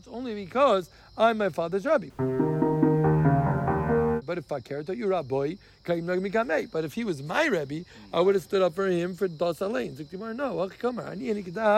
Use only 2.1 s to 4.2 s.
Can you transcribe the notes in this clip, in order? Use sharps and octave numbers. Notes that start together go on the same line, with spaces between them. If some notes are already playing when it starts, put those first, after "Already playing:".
C3
D#3
D#3
D#3
D#2
C#3
F1
D#2
A#3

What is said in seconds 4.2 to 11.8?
But if I cared to you, Rabbi, but if he was my rebbe, I would have stood up for him for alein. Ziktimar, no,